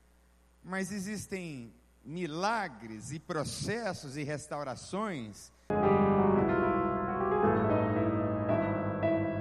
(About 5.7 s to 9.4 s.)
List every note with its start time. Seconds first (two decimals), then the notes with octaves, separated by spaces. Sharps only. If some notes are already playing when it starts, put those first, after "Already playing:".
Already playing: G1 F2 D3 G#3 G#4
5.83 G3 G4
6.18 F#3 F#4
6.36 C2 B2 E4
6.49 F4
6.63 E4
6.97 F4
7.08 F#4
7.20 G4
7.31 G#4
7.42 A1 G2 E3 A3 A4
7.64 E5
7.70 D#4 D#5
7.96 E4 E5
8.49 G#1 G2 D#3 E4 E5
9.02 E4 E5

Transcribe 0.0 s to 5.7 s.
Mas existem milagres e processos e restaurações